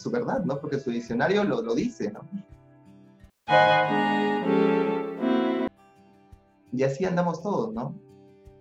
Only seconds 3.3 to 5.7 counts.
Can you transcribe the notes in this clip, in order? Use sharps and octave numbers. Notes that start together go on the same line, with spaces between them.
D#3 C5 D#5 F#5 G#5 B5
G#3 B3 D4 G#4 A#5
F3 G#3 C#4 G4 A4
A#3 C4 E4 F#4